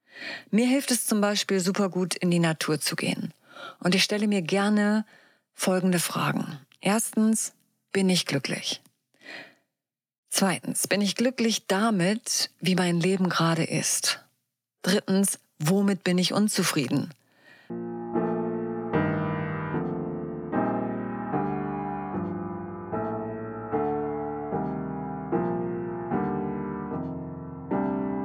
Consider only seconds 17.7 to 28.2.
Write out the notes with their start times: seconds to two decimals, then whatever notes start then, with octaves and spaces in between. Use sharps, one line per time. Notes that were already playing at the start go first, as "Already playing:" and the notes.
Already playing: A#1 A#2 F3
18.13 A#1 A#2 F3 A3
18.93 A1 G2 D#3
19.73 D#2 D3 F3 A3 C4
20.52 A#1 A#2 G3 C4 D#4
21.32 D2 D3 G3
22.12 A1 G2 F3
22.92 A#1 A2 A3
23.72 D2 D3 A3
24.52 D2 C3 D#3 G3
25.32 C2 A#2 F3 A#3
26.11 D#2 D3 G3
26.91 F2 C3 D#3
27.71 D2 C3 G3 D4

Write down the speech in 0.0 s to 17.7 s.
Mir hilft es zum Beispiel super gut, in die Natur zu gehen. Und ich stelle mir gerne folgende Fragen. Erstens, bin ich glücklich? Zweitens, bin ich glücklich damit, wie mein Leben gerade ist? Drittens, womit bin ich unzufrieden?